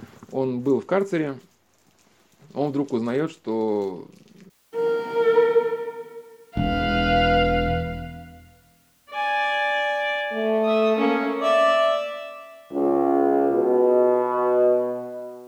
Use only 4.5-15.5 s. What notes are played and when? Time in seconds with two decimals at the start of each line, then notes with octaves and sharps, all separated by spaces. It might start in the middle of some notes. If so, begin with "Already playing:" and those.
4.75 A#4
6.57 E1 B4 F5
9.10 D5 G#5
10.32 A3
10.64 E5 D#6
10.97 A#3 C#4
11.41 D5 E5
12.73 C#2
13.52 B2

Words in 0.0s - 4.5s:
он был в карцере, он вдруг узнает, что